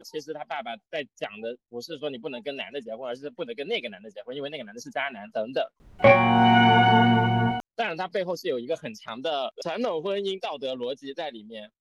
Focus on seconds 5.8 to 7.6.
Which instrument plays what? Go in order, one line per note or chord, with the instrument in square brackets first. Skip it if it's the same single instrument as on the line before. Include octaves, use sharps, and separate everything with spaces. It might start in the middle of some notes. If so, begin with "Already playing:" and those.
[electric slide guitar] A#2 F#3 G5 [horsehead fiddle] A#3 F#5 [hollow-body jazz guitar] C#5